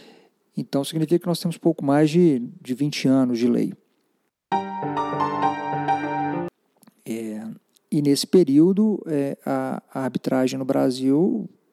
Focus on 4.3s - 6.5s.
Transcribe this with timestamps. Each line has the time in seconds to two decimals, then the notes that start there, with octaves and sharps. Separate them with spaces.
4.52 G3 G5 A#5
4.82 D3
4.97 A#5 D6
5.13 D3
5.20 A5 C6
5.42 D3 G5 A#5
5.72 D3
5.88 G5 A#5
6.03 D4
6.33 F3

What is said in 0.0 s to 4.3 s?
então significa que nós temos pouco mais de, de 20 anos de lei.